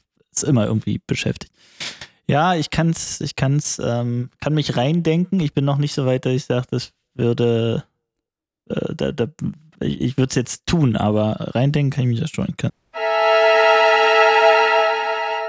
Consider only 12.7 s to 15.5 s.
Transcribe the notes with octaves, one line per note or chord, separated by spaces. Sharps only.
A4 E5 G#5 A#5 F6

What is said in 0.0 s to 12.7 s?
ist immer irgendwie beschäftigt. Ja, ich kann's, ich kann's, ähm, kann mich reindenken. Ich bin noch nicht so weit, dass ich sage, das würde, äh, da, da, ich, ich würde es jetzt tun, aber reindenken kann ich mich ja schon, ich kann